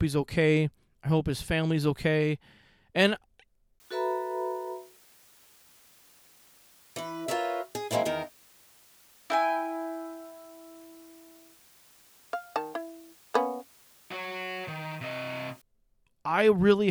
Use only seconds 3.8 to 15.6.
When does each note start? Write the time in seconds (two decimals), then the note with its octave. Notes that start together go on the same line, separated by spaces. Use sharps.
3.91 F#4 A4 B4 E5 A#5 B5
6.96 E3 B4
7.28 F4 A#4 B4 C#5 E5
7.75 G#4
7.91 E3 G#3 A#3 C4 E4
8.05 E2 D#3 A#4
9.30 E4 G5 G#5
12.33 F5
12.56 D#3 A5
12.75 E4
13.34 A#3 B3 C#4
14.11 F#4 C#5
14.68 D#3
15.01 C3 D#5